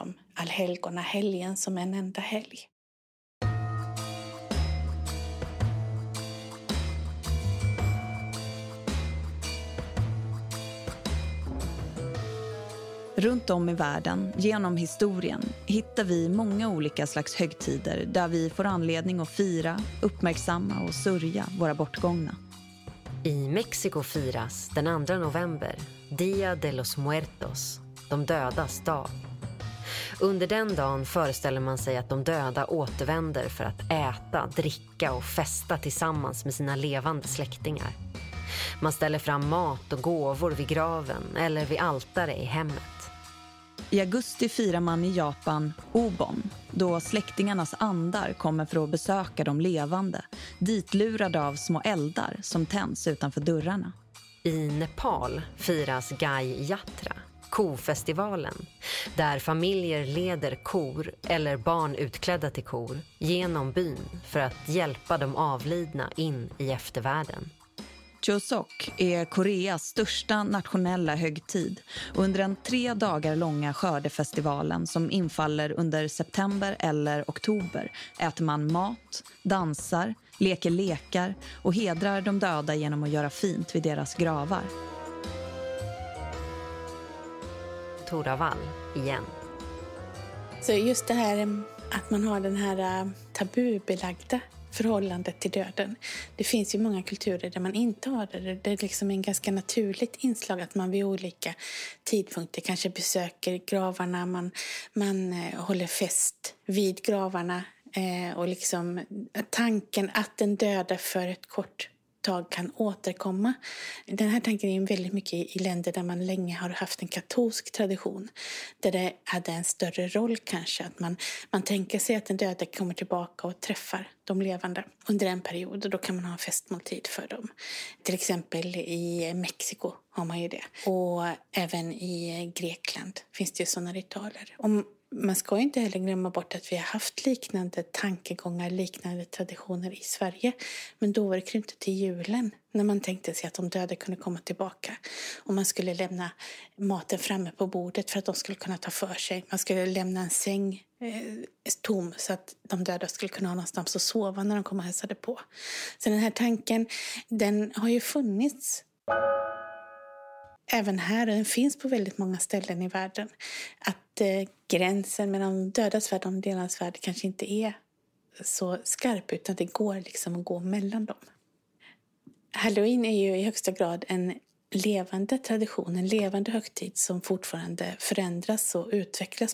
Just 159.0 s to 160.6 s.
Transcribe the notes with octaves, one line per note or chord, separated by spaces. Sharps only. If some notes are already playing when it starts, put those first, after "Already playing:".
C#5 E5 G#5 D#6 F#6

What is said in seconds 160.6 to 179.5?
även här, och den finns på väldigt många ställen i världen. Att eh, gränsen mellan de dödas värld och de delas värld kanske inte är så skarp utan det går liksom att gå mellan dem. Halloween är ju i högsta grad en levande tradition, en levande högtid som fortfarande förändras och utvecklas